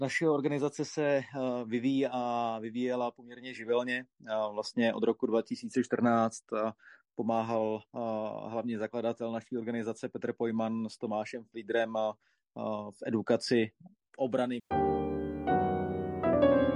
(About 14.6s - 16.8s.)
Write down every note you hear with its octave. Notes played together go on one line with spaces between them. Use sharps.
D#2 D3 G3 A#3 G4 G5
F#2 D#3 G3 B3 F#4 F#5
E2 B2 F#3 B3 E4 E5
D4 D5
C#4 C#5
C4 C5